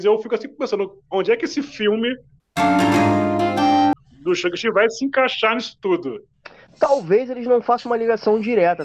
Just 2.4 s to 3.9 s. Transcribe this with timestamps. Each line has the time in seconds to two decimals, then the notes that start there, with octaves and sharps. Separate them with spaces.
2.57 F#2 A3 D4 F5
2.79 A2 G3 F4 A#5
2.92 G#2 G#3 F4 D#5
3.39 C4 F4
3.57 D4 G5